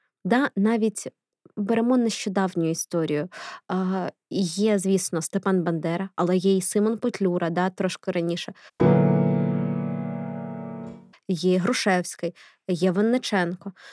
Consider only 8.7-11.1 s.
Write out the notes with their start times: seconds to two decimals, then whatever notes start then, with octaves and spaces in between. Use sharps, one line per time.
8.80 A#2 D3 E3 F#3 A#3 B3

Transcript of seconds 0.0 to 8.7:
Да? Навіть беремо нещодавню історію. Є, звісно, Степан Бандера, але є і Симон Петлюра, да, трошки раніше,